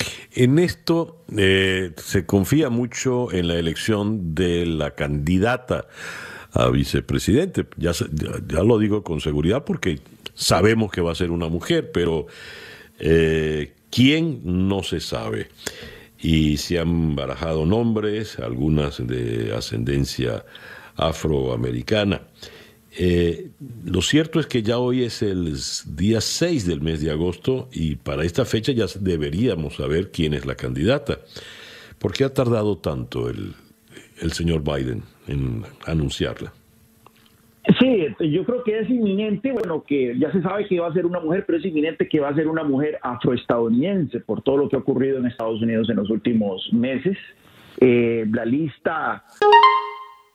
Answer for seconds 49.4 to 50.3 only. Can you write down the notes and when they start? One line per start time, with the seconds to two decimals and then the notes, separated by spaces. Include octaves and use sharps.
49.42 G#4
49.52 A#5
49.63 C6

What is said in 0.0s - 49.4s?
En esto eh, se confía mucho en la elección de la candidata a vicepresidente. Ya, lo digo con seguridad porque sabemos que va a ser una mujer, pero eh, ¿quién no se sabe? Y se han barajado nombres, algunas de ascendencia afroamericana. Eh, lo cierto es que ya hoy es el día 6 del mes de agosto y para esta fecha ya deberíamos saber quién es la candidata. ¿Por qué ha tardado tanto el, el señor Biden en anunciarla? Sí, yo creo que es inminente, bueno, que ya se sabe que va a ser una mujer, pero es inminente que va a ser una mujer afroestadounidense por todo lo que ha ocurrido en Estados Unidos en los últimos meses. Eh, la lista